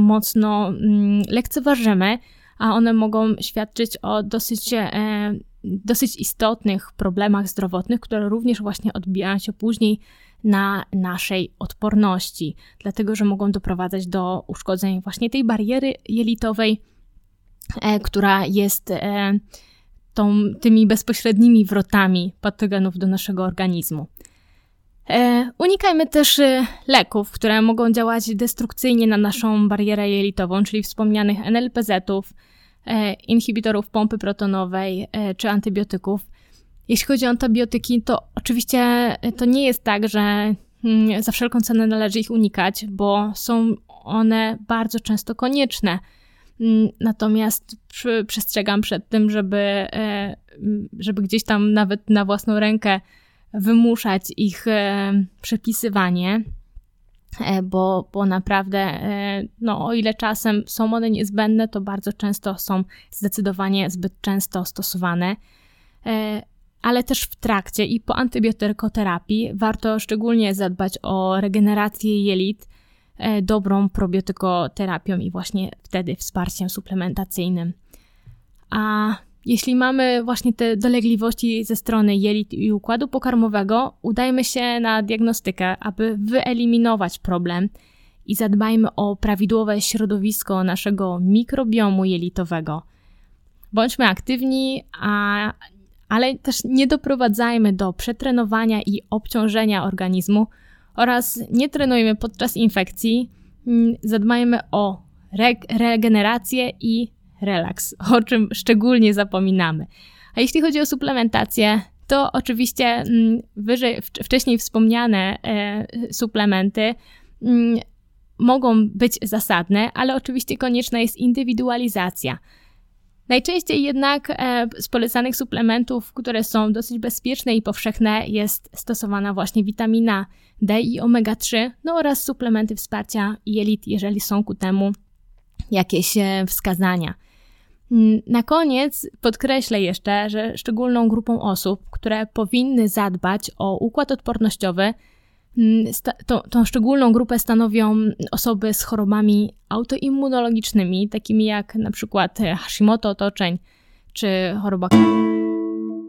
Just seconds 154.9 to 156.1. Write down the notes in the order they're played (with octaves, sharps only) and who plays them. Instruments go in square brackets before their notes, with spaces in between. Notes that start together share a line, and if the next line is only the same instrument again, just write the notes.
[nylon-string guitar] A3 E4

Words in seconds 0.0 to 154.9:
mocno mm, lekceważymy, a one mogą świadczyć o dosyć, dosyć istotnych problemach zdrowotnych, które również właśnie odbijają się później na naszej odporności, dlatego że mogą doprowadzać do uszkodzeń właśnie tej bariery jelitowej, e, która jest tą, tymi bezpośrednimi wrotami patogenów do naszego organizmu. E, unikajmy też e, leków, które mogą działać destrukcyjnie na naszą barierę jelitową, czyli wspomnianych NLPZ-ów, e, inhibitorów pompy protonowej czy antybiotyków. Jeśli chodzi o antybiotyki, to oczywiście to nie jest tak, że mm, za wszelką cenę należy ich unikać, bo są one bardzo często konieczne. Mm, natomiast przestrzegam przed tym, żeby, żeby gdzieś tam nawet na własną rękę wymuszać ich e, przepisywanie, e, bo, bo naprawdę, e, no, o ile czasem są one niezbędne, to bardzo często są zdecydowanie zbyt często stosowane. Ale też w trakcie i po antybiotykoterapii warto szczególnie zadbać o regenerację jelit dobrą probiotykoterapią i właśnie wtedy wsparciem suplementacyjnym. A jeśli mamy właśnie te dolegliwości ze strony jelit i układu pokarmowego, udajmy się na diagnostykę, aby wyeliminować problem i zadbajmy o prawidłowe środowisko naszego mikrobiomu jelitowego. Bądźmy aktywni, a, ale też nie doprowadzajmy do przetrenowania i obciążenia organizmu oraz nie trenujmy podczas infekcji. Mm, zadbajmy o regenerację i relaks, o czym szczególnie zapominamy. A jeśli chodzi o suplementację, to oczywiście mm, wyżej, wcześniej wspomniane e, suplementy mm, mogą być zasadne, ale oczywiście konieczna jest indywidualizacja. Najczęściej jednak e, z polecanych suplementów, które są dosyć bezpieczne i powszechne, jest stosowana właśnie witamina D i omega-3, no oraz suplementy wsparcia jelit, jeżeli są ku temu jakieś e, wskazania. Na koniec podkreślę jeszcze, że szczególną grupą osób, które powinny zadbać o układ odpornościowy, tą, tą szczególną grupę stanowią osoby z chorobami autoimmunologicznymi, takimi jak na przykład Hashimoto otoczeń czy choroba